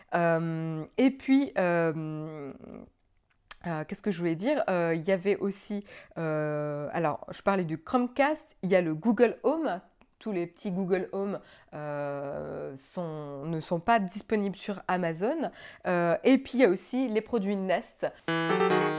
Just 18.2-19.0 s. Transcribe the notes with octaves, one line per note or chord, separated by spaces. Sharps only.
E3
F#3 G4 A4
G4 A4
D#3 F#4 G#4
F#4 G#4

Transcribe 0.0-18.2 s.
et puis... Euh, qu'est-ce que je voulais dire? Euh, Il y avait aussi, euh, alors je parlais du Chromecast, il y a le Google Home. Tous les petits Google Home ne sont pas disponibles sur Amazon. et puis il y a aussi les produits Nest.